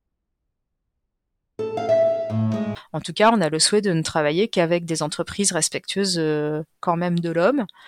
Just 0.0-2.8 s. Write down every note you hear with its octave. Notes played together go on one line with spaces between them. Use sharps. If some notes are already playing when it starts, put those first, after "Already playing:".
A4
F5
E5
A2
G#3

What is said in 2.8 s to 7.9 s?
en tout cas, on a le souhait de ne travailler qu'avec des entreprises respectueuses euh, quand même de l'homme,